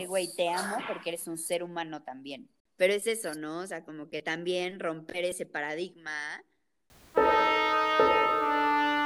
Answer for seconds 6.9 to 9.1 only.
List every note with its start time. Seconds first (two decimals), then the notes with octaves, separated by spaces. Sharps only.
7.17 D#4 A4
8.00 A4
8.40 D4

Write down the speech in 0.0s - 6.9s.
de, güey, te amo porque eres un ser humano también. Pero es eso, ¿no? O sea, como que también romper ese paradigma,